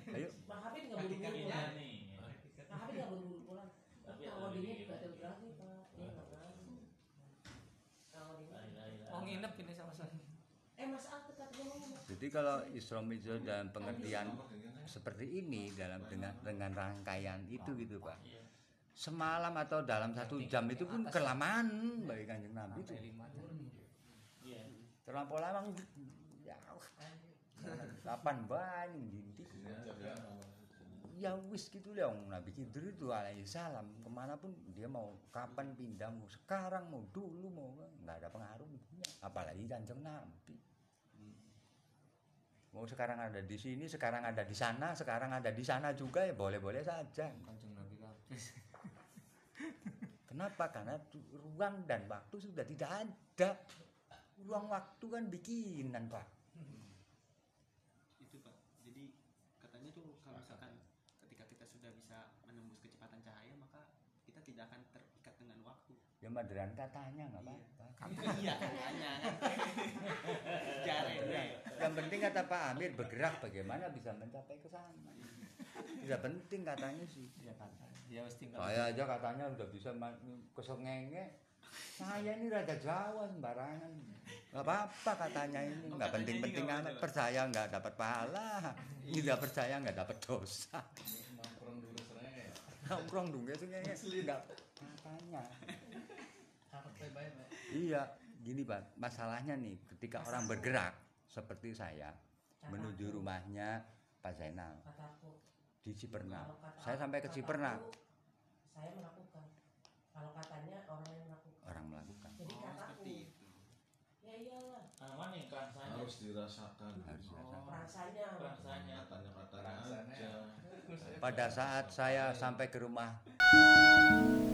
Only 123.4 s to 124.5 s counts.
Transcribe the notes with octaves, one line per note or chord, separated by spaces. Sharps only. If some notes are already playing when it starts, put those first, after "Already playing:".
Already playing: F#5
D#4
D#4
D#4
A3
B3